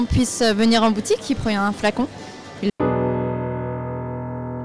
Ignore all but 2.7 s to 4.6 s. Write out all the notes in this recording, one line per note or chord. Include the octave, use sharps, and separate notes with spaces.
E1 F#3 B3 D4 G#4